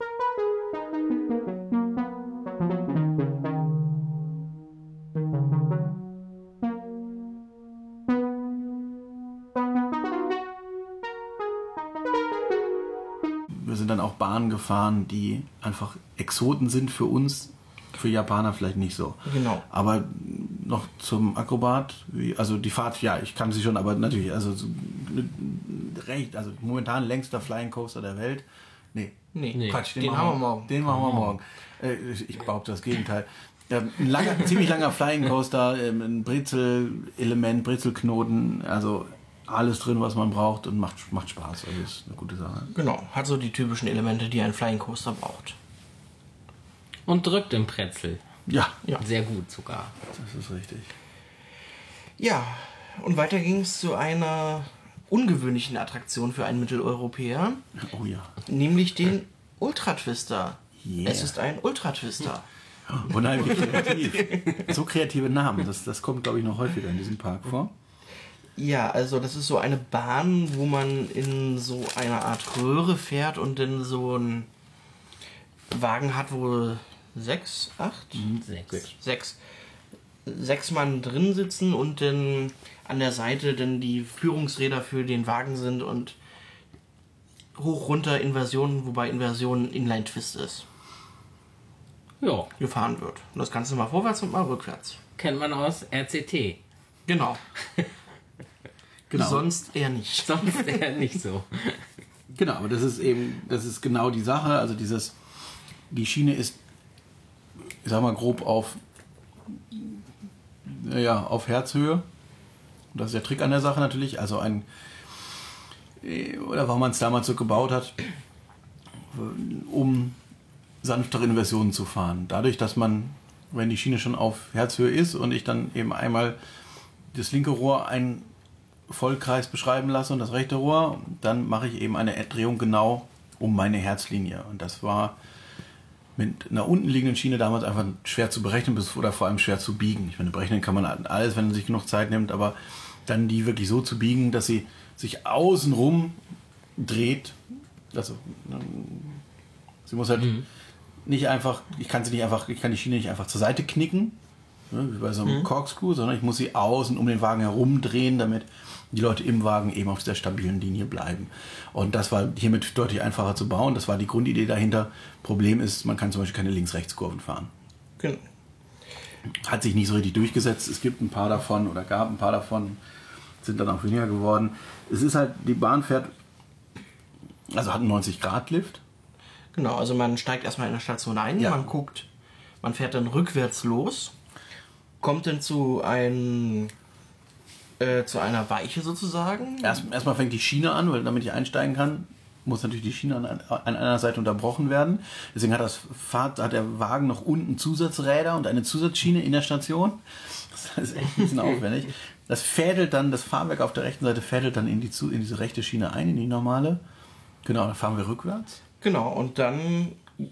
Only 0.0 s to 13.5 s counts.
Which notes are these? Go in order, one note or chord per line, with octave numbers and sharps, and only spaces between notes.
A#4
B4
G#4
D#4
D#4
B3
A#3
F#3
A#3
B3
F#3
F3
F#3
C#3
D#3
C#3
D#3
D#3
C#3
D#3
F#3
A#3
B3
B3
B3
D#4
F#4
F4
F#4
A#4
G#4
D#4
D#4
B4
A#4
G#4
F#4
D#4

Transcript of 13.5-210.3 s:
wir sind dann auch Bahnen gefahren, die einfach Exoten sind für uns, für Japaner vielleicht nicht so. Genau. Aber noch zum Akrobat, wie, also die Fahrt, ja, ich kann sie schon, aber natürlich, also so, recht, also momentan längster Flying Coaster der Welt. Nee, Nee, Nee. Quatsch, den haben wir morgen. Den machen wir morgen. Äh, ich ich behaupte das Gegenteil. Ähm, ein langer, ziemlich langer Flying Coaster, ähm, ein Brezel-Element, Brezelknoten, also alles drin, was man braucht und macht, macht Spaß. Also ist eine gute Sache. Genau, hat so die typischen Elemente, die ein Flying Coaster braucht. Und drückt im Pretzel. Ja, Ja. Sehr gut sogar. das ist richtig. Ja, und weiter ging es zu einer ungewöhnlichen Attraktion für einen Mitteleuropäer, Oh ja. nämlich den Ultra Twister. Yeah. Es ist ein Ultra Twister. Unheimlich kreativ. so kreative Namen, das, das kommt, glaube ich, noch häufiger in diesem Park vor. Ja, also das ist so eine Bahn, wo man in so einer Art Röhre fährt und dann so einen Wagen hat, wo sechs, acht, Sechs. sechs, sechs Mann drin sitzen und dann an der Seite dann die Führungsräder für den Wagen sind und hoch runter Inversion, wobei Inversion Inline Twist ist, Ja, gefahren wird. Und das Ganze mal vorwärts und mal rückwärts. kennt man aus RCT. Genau. Genau. Sonst eher nicht. Sonst eher nicht so. Genau, aber das ist eben, das ist genau die Sache. Also dieses, die Schiene ist, ich sag mal grob auf, ja, auf Herzhöhe. Und das ist der Trick an der Sache natürlich. Also ein, oder warum man es damals so gebaut hat, um sanftere Inversionen zu fahren. Dadurch, dass man, wenn die Schiene schon auf Herzhöhe ist und ich dann eben einmal das linke Rohr einen Vollkreis beschreiben lasse und das rechte Rohr, dann mache ich eben eine Drehung genau um meine Herzlinie. Und das war mit einer unten liegenden Schiene damals einfach schwer zu berechnen oder vor allem schwer zu biegen. Ich meine, berechnen kann man alles, wenn man sich genug Zeit nimmt, aber dann die wirklich so zu biegen, dass sie sich außenrum dreht. Also, sie muss halt mhm. Nicht einfach, ich kann sie nicht einfach, ich kann die Schiene nicht einfach zur Seite knicken, ne, wie bei so einem mhm. Corkscrew, sondern ich muss sie außen um den Wagen herum drehen, damit die Leute im Wagen eben auf der stabilen Linie bleiben. Und das war hiermit deutlich einfacher zu bauen. Das war die Grundidee dahinter. Problem ist, man kann zum Beispiel keine Links-Rechts-Kurven fahren. Genau. Hat sich nicht so richtig durchgesetzt. Es gibt ein paar davon oder gab ein paar davon, sind dann auch weniger geworden. Es ist halt, die Bahn fährt, also hat einen 90-Grad-Lift. Genau, also man steigt erstmal in der Station ein, ja. man guckt, man fährt dann rückwärts los, kommt dann zu einem äh, zu einer Weiche sozusagen. Erst, erstmal fängt die Schiene an, weil damit ich einsteigen kann, muss natürlich die Schiene an, an einer Seite unterbrochen werden. Deswegen hat das Fahrt, hat der Wagen noch unten Zusatzräder und eine Zusatzschiene in der Station. Das ist echt ein bisschen aufwendig. Das fädelt dann, das Fahrwerk auf der rechten Seite fädelt dann in, die, in diese rechte Schiene ein, in die normale. Genau, dann fahren wir rückwärts. Genau, und dann